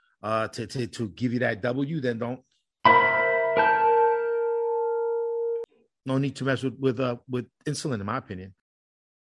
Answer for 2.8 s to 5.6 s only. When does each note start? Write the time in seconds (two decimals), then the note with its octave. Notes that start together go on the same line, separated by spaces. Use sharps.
2.85 A#4 C5 E5 B5
3.57 A#4 A5 G6